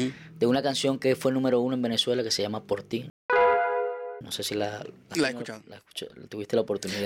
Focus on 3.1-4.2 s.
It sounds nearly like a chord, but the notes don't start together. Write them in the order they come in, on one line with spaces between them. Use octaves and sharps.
B4 G#4 F5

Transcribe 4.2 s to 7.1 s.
No sé si la, La he escuchado. La escuché- tuviste la oportunidad.